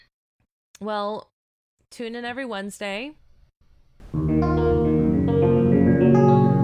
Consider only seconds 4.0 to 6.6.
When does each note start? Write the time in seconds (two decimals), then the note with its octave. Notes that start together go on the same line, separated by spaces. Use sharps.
4.14 D#2
4.28 D#3
4.42 F4
4.57 A#3
4.71 D#2
4.85 D#3
4.99 F#2
5.13 C#3
5.28 A#3
5.42 F3
5.57 F#2
5.72 C#3
5.86 A#2
6.00 F#3
6.14 G#4
6.28 C#4
6.44 A#2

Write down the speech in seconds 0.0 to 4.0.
well, tune in every Wednesday